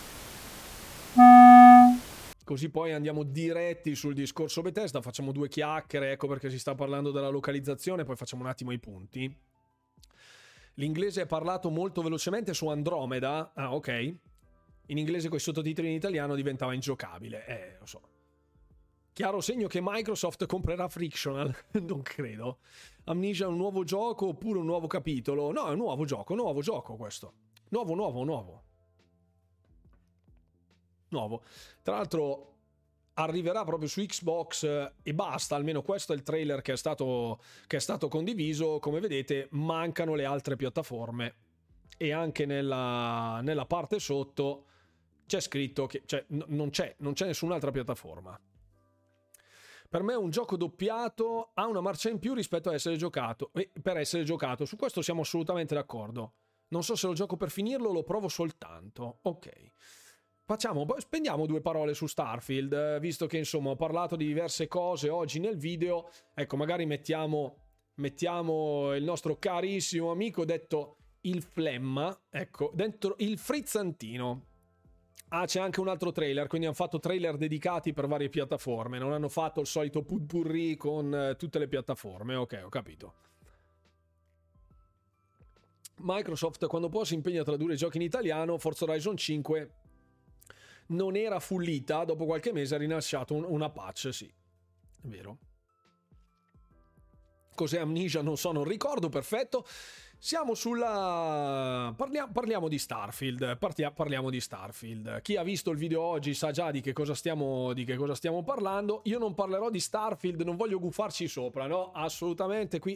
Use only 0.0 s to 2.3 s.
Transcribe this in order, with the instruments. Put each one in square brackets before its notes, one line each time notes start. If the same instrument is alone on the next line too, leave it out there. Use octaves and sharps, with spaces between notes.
[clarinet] B3